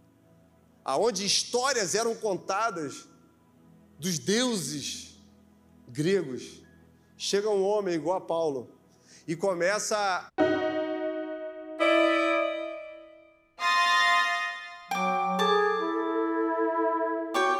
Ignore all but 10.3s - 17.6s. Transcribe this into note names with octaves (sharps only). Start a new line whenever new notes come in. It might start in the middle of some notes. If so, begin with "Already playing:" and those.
D#4 F#4
E4 D5 D#5
F5 C6 D#6 A6 A#6
F#3 G5 D6
G#4 A4 A5 D6
E4
F#4 G4 C#5 G5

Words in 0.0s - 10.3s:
aonde histórias eram contadas dos deuses gregos. Chega um homem igual a Paulo e começa